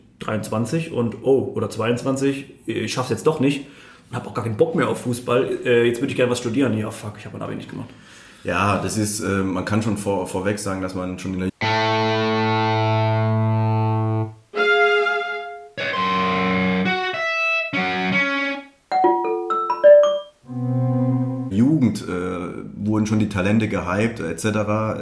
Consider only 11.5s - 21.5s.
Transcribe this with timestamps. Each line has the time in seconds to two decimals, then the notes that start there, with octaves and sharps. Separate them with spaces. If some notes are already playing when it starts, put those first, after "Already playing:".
11.62 A2 A3
14.55 G#4 F5
15.78 B4 C#5
15.93 F#2 C6
16.85 F#4
17.14 E5
17.73 F#3 C#4
18.12 C#4
18.92 F#5
19.04 F4
19.24 A4
19.50 E6
19.70 B5
19.84 D5
20.03 D6
20.45 B2 B3 C4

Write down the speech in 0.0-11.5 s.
23 und oh, oder 22, ich schaff's jetzt doch nicht und habe auch gar keinen Bock mehr auf Fußball. Äh, jetzt würde ich gerne was studieren. Ja, fuck, ich habe mein Abi nicht gemacht. Ja, das ist, äh, man kann schon vor, vorweg sagen, dass man schon in der